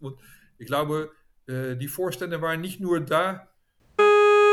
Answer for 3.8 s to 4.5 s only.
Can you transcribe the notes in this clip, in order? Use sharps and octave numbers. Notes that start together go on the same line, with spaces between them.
G#4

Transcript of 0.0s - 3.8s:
Und ich glaube, äh, die Vorstände waren nicht nur da